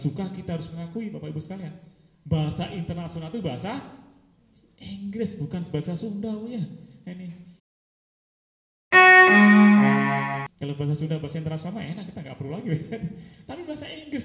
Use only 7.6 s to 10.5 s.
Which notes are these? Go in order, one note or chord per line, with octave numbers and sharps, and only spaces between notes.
F#4
G#3
C#3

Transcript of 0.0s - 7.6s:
suka kita harus mengakui Bapak Ibu sekalian. Bahasa internasional itu bahasa Inggris bukan bahasa Sunda ya. Ini